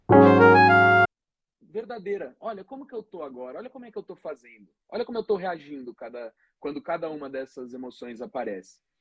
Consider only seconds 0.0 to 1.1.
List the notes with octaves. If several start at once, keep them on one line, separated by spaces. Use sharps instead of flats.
G#2 F#3 C#4 G#4
C5
A#4
G#5
F5